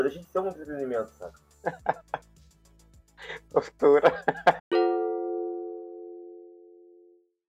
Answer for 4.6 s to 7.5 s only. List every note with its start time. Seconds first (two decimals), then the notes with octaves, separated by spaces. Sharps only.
4.72 F4 A4 C5 F#5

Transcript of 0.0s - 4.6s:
Deixa de ser um entretenimento, sabe? Tortura.